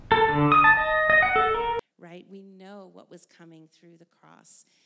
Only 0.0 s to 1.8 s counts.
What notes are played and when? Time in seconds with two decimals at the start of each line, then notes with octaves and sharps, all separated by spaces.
0.12 A4
0.29 D3
0.52 D#6
0.64 A5
0.77 D#5
1.10 D#5
1.22 F#5
1.36 A4
1.55 A#4